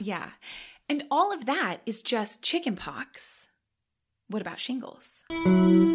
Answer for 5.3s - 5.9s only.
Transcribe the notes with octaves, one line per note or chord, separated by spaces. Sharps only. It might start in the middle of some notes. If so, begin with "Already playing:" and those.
Already playing: E4
F#3